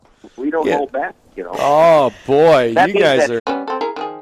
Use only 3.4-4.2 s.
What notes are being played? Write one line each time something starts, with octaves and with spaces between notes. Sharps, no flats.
G3 B3 C#4
C4 A4
E4 G#4 A#4
D#3 F3 G#4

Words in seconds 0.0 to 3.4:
Back. We don't Yeah. hold back. You know. Oh boy, that you means guys that are.